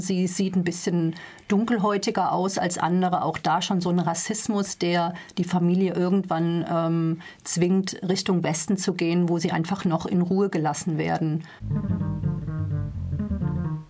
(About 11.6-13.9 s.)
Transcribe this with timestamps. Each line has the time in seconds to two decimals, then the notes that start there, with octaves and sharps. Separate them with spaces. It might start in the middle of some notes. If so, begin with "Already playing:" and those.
Already playing: G#1
11.71 D3
11.76 G#3
11.83 G3
11.88 G2 F3 G#3
12.00 D#3 G3
12.06 G#1
12.23 G#1 D3 F3
12.38 F3
12.41 D3
12.47 D#3
12.58 G2
12.70 D3
12.77 G#1
12.95 F1
13.12 D3
13.19 G#3
13.29 D#2 G3
13.41 D3 F3
13.47 F1
13.56 F3
13.64 D#3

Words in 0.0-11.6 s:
Sie sieht ein bisschen dunkelhäutiger aus als andere. Auch da schon so ein Rassismus, der die Familie irgendwann ähm, zwingt, Richtung Westen zu gehen, wo sie einfach noch in Ruhe gelassen werden